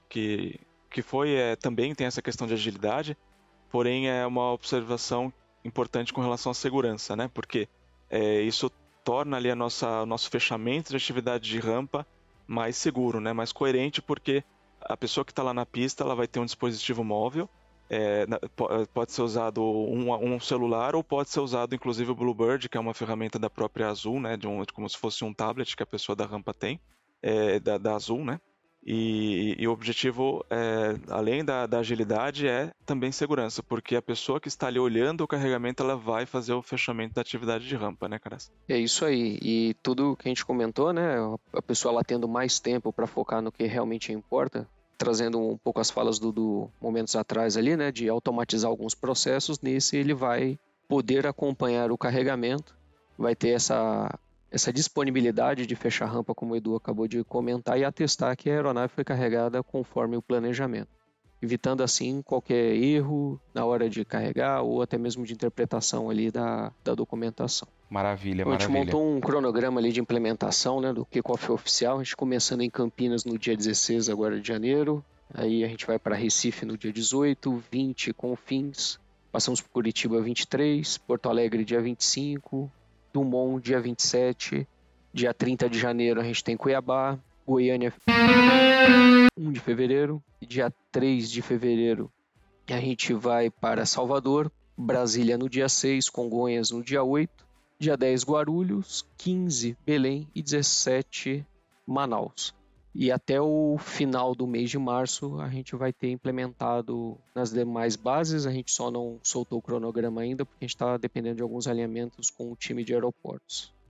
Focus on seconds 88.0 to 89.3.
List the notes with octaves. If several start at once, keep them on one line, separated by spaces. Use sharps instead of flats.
A#3
B3
C4
B3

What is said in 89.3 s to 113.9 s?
1 de fevereiro. Dia 3 de fevereiro a gente vai para Salvador. Brasília no dia 6, Congonhas no dia 8. Dia 10, Guarulhos. 15, Belém. E 17, Manaus. E até o final do mês de março a gente vai ter implementado nas demais bases. A gente só não soltou o cronograma ainda porque a gente está dependendo de alguns alinhamentos com o time de aeroportos.